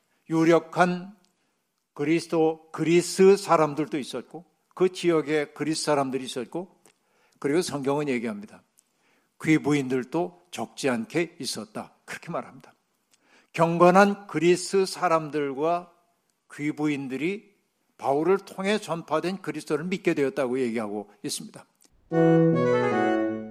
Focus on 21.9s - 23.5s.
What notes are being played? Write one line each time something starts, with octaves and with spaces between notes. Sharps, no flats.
E3 F#4
B2 C#5
B4
A4
G#4
A2 F#4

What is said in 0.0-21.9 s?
유력한 그리스도 그리스 사람들도 있었고 그 지역에 그리스 사람들이 있었고 그리고 성경은 얘기합니다. 귀부인들도 적지 않게 있었다. 그렇게 말합니다. 경건한 그리스 사람들과 귀부인들이 바울을 통해 전파된 그리스도를 믿게 되었다고 얘기하고 있습니다.